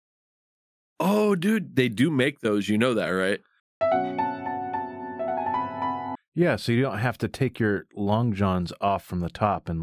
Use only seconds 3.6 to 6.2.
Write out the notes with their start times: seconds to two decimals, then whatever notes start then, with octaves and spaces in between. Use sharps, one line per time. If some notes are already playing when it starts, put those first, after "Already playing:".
3.81 E5
3.92 B2 F#3 C#4 F#5
4.18 A5
4.46 A5
4.73 A5
5.19 E5
5.28 F#5
5.37 G#5
5.46 A5
5.54 B5
5.82 B5